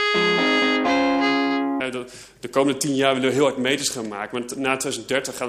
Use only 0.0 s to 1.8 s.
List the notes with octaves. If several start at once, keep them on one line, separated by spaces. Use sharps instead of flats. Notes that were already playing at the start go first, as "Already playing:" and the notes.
Already playing: G#4
F3 G#3
C4 D#4
C4 D#4
C#4 F4 C5
G#4